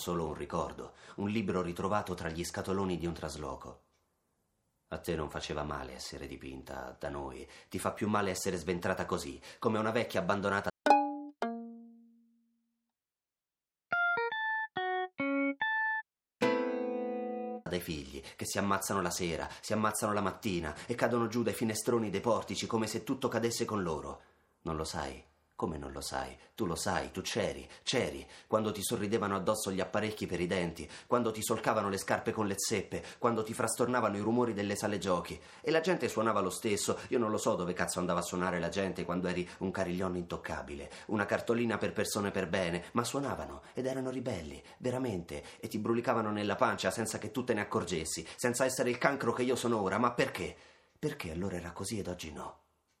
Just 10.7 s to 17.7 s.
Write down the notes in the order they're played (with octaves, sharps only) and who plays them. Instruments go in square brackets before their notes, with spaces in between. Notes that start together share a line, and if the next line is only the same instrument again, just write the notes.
[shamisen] D4 G#5
A#3
[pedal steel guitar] F5
A#4
A5
F#4
C#4
A5
[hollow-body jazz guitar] A3 B3 C4 E4 B4